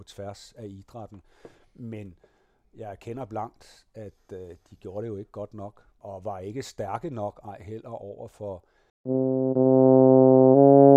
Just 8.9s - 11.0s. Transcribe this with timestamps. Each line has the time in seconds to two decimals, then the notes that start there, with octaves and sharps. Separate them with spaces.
9.06 C3
9.56 C3
10.55 C#3